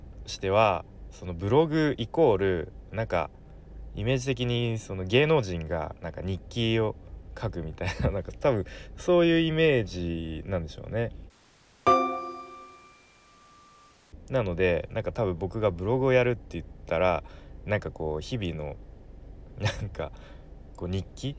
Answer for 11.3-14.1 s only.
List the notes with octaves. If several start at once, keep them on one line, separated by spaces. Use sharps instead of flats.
C4 F4 F#4 D6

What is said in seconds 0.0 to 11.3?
してはそのブログイコールなんかイメージ的にその芸能人がなんか日記を書くみたいな。なんか多分そういうイメージなんでしょうね。